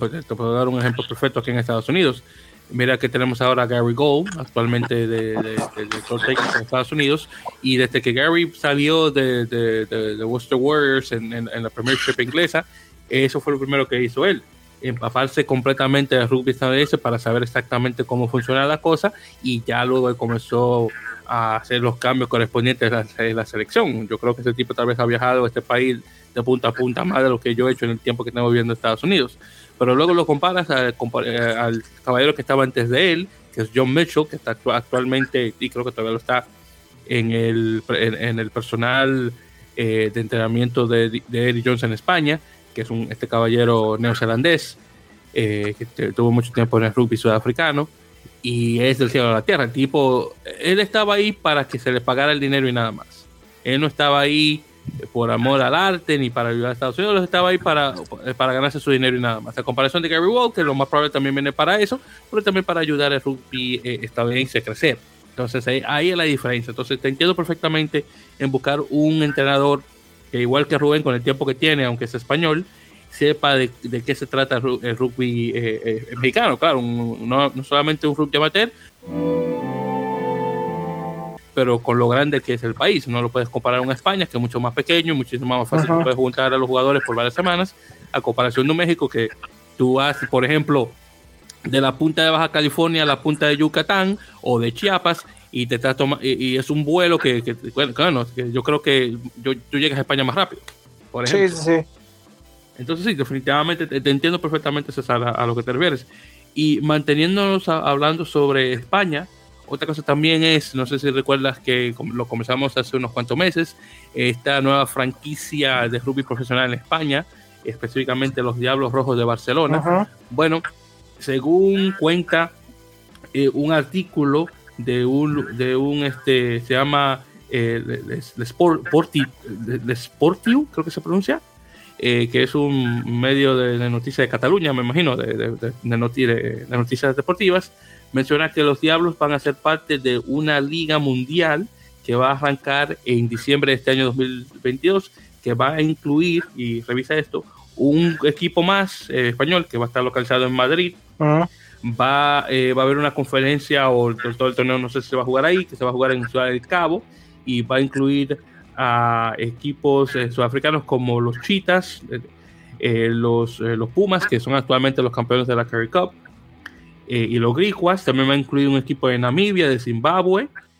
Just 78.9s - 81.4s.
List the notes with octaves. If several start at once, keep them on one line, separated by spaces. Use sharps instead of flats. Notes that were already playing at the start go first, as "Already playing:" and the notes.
F2 E3 B3 D4 B4
C3 G3 C4 A4
C3 F3 B3
F2 E3 A3 C4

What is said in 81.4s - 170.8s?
pero con lo grande que es el país. No lo puedes comparar con España, que es mucho más pequeño, muchísimo más fácil. Puedes juntar a los jugadores por varias semanas, a comparación de México, que tú vas, por ejemplo, de la punta de Baja California a la punta de Yucatán o de Chiapas y te estás y, es un vuelo que, bueno, yo creo que yo, tú llegas a España más rápido. Por ejemplo. Sí, sí. Entonces sí, definitivamente te, entiendo perfectamente César, a, lo que te refieres. Y manteniéndonos hablando sobre España, otra cosa también es, no sé si recuerdas que lo comenzamos hace unos cuantos meses, esta nueva franquicia de rugby profesional en España, específicamente los Diablos Rojos de Barcelona. Bueno, según cuenta eh, un artículo de un, de un este, se llama eh, de, Sport, Sportiu, creo que se pronuncia, eh, que es un medio de, noticias de Cataluña, me imagino, de, de noticias deportivas, menciona que los Diablos van a ser parte de una liga mundial que va a arrancar en diciembre de este año 2022, que va a incluir, y revisa esto, un equipo más eh, español que va a estar localizado en Madrid. va, eh, va a haber una conferencia o todo el torneo no sé si se va a jugar ahí, que se va a jugar en Ciudad del Cabo y va a incluir a equipos eh, sudafricanos como los Cheetahs, los, los Pumas, que son actualmente los campeones de la Curry Cup, eh, y los Grijuas. También va a incluir un equipo de Namibia, de Zimbabue.